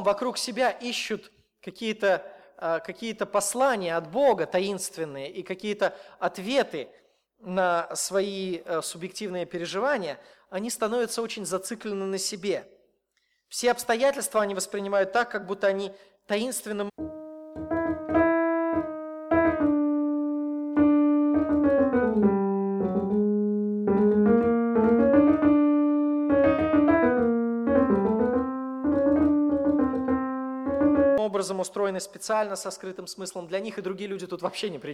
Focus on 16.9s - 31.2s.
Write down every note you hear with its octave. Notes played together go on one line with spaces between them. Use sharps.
D#4
D#4
E4
D#4
D#4
E4
D#4
E4
D#4
D4
D4
D#4
D4
C#4
C4
B3
A3
G#3
G3
F#3
G3
G#3
G3
G#3
G#3
A#3
A#3
A3
A#3
C#4
D4
D#4
D4
C#4
D#4
D#4
D4
E4
B3
A#3
C#4
C4
G3
A3
B3
C4
D4
C#4
D4
D#4
D4
C#4
D4
C4
C4
C4
C#4
D4
C#4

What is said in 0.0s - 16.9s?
вокруг себя ищут какие-то а, какие послания от Бога таинственные и какие-то ответы на свои э, субъективные переживания, они становятся очень зациклены на себе. Все обстоятельства они воспринимают так, как будто они таинственным